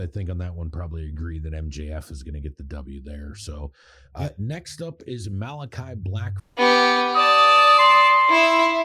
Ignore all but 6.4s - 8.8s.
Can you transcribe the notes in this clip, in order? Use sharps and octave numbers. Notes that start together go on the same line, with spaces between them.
B3 G4
D5 A5 D#6
C6
E4 E5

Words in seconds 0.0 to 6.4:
I think, on that one probably agree that MJF is going to get the W there. So uh, next up is Malachi Black